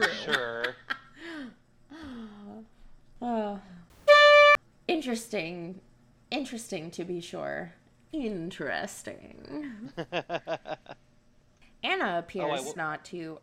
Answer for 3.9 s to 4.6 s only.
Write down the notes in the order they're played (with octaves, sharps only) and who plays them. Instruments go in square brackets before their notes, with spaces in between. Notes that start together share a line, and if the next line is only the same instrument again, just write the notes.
[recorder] D5